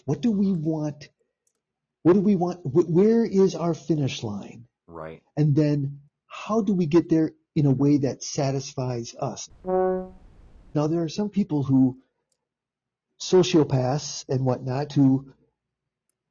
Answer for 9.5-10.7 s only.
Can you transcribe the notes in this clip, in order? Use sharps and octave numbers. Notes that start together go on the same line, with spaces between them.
F#3